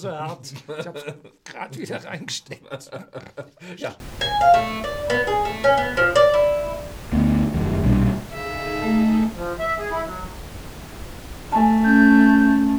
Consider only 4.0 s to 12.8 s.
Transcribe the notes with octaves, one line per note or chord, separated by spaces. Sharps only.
G#5
F5
A3
D5
B3
G#4
A3
C#4
B3
F3
D5
E4
D2 B3
F1 F#2 D#3
B1 A#2 G3 D4
C#3 D#4 G#4 A4 E5
A3
F3
E5
G#4
E4
F#3
A3 G#5 A5
C#4 G6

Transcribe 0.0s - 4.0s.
so hart. Ich habe gerade wieder reingesteckt. Ja,